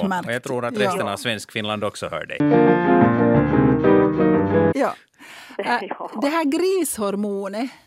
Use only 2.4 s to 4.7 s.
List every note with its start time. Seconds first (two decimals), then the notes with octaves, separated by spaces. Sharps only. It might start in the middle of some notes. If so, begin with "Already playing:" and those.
Already playing: D3
2.51 F3 A#3
2.67 F3
2.84 G#3 C4 F4
3.01 A#2
3.17 F3 A#3 D4
3.34 D2
3.50 C3 D#3 G#3
3.68 D#3
3.84 G3 B3 D#4 G4
4.00 D#3
4.17 F#3 A#3 D#4
4.34 G2
4.50 E3 G#3